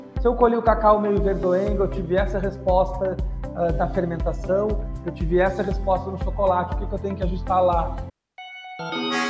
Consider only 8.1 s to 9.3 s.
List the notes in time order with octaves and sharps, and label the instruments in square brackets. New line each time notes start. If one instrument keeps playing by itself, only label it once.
[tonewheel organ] F#5
[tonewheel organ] E3 F6 [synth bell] F#5 A5
[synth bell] B3 E4 [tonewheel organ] F#5 D#6
[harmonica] G#3 C#4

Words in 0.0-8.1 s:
Se eu colhi o cacau meio verdoengo, eu tive essa resposta uh, da fermentação, eu tive essa resposta no chocolate, o que, que eu tenho que ajustar lá?